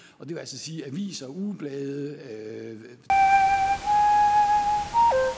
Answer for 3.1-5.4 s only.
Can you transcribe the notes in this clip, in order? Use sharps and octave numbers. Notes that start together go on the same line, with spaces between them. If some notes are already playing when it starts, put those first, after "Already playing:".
Already playing: G5
G#5
A#5
C5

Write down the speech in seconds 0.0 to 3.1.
Og det vil altså sige aviser, ugeblade, øh,